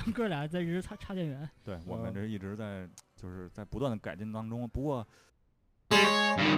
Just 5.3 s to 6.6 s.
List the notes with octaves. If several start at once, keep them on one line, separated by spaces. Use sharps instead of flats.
G3 G#3
C#5
G2 D#3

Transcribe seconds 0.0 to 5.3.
哥俩在一直插插电源。对我们嗯这一直在就是在不断的改进当中，不过